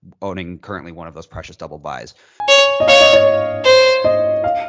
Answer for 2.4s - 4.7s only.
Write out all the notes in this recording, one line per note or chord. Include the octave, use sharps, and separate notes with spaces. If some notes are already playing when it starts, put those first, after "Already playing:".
Already playing: G#5
C#5
D#5
C#5 F5
D#5
C#5
C5
D#5
F5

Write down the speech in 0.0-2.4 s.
owning currently one of those precious double buys.